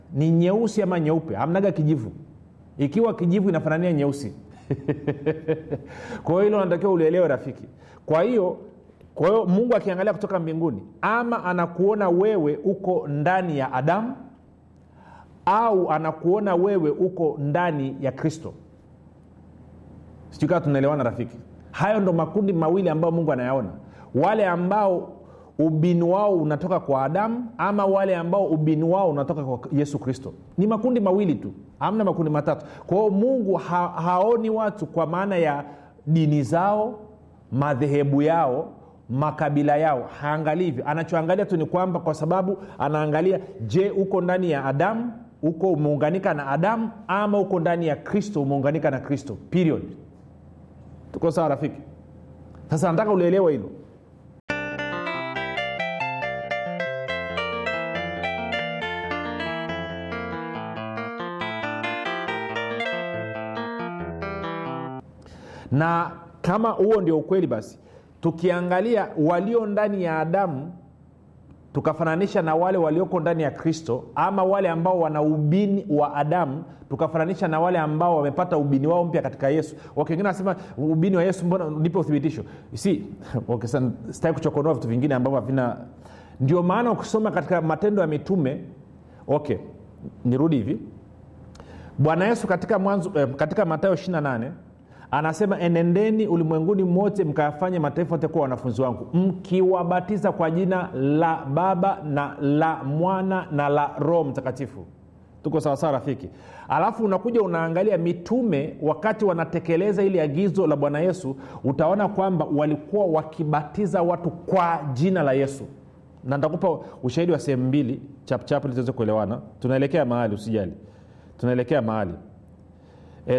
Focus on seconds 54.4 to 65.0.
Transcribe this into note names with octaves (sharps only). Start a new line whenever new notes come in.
C2 D4
C2
D4
F3
E4
C3
C2 E4 G4
C2 D5 F5
F3 E5 G5
C3 F5 A5
C2 D5 F5
C2
D5 F5
F3
C5 E5
C3
F2 C5 E5
F2
A#4 D5
A#3
C5 E5
E3
F2 D5 F5
F2
E5 G5
A#3
D5 F5
E3
F2 F4 A4
F2
D4 F4
A#3
E4
E3
F2 E4
F2
A#3
E3
A2
A2
A#3
F3
A2 E4
A2 D4
A#3 D4 F4
F3 E4 G4
A2 G4 A#4
A2
A#4 D5
A#3
F5
C5 E5
F3
A2
A2
A#3
F3
E2
G3
E3
C3